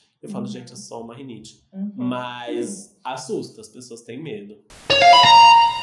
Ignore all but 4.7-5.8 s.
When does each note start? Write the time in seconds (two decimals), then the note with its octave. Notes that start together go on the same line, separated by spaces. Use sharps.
4.90 C#5
5.02 F5
5.13 B5
5.24 A#5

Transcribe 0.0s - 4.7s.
Eu falo, Uhum. gente, é só uma rinite. Uhum. Mas assusta, as pessoas têm medo.